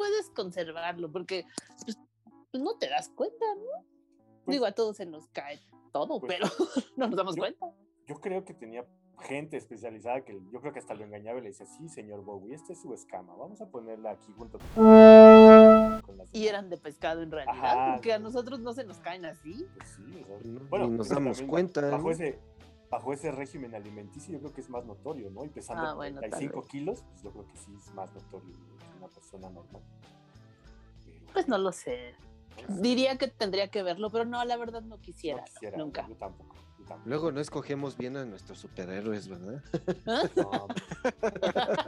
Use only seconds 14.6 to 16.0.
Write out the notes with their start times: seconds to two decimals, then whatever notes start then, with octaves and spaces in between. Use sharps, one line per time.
14.79 A3 E5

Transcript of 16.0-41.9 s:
con las Y demás". eran de pescado en realidad, Ajá. porque a nosotros no se nos caen así. Pues sí, o sea, No, bueno, nos damos también cuenta, Bajo ¿no? ese, bajo ese régimen alimenticio yo creo que es más notorio, ¿no? Y pesando Ah, bueno, tal 35 vez. kilos, pues yo creo que sí es más notorio que una persona normal. Pero, Pues no lo sé. Diría que tendría que verlo, pero no, la verdad no No quisiera, nunca. Yo tampoco. Yo tampoco. Luego no escogemos bien a nuestros superhéroes, ¿verdad? No,